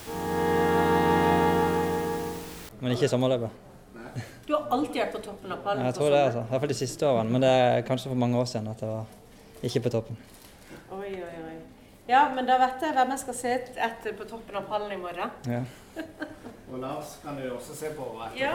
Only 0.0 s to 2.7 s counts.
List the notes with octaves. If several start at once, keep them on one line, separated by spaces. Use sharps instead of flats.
F2 D#3 A#3 G#4